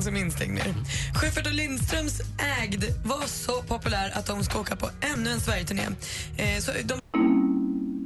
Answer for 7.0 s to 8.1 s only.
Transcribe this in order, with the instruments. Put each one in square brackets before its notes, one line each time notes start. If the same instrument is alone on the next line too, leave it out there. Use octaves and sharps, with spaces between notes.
[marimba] G3 A#3 C4 C#4 D#4 E4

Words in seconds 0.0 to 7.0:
som är instängd mer. Schyffert och Lindströms ägd var så populär att de ska åka på ännu en Sverigeturné. Eh, så de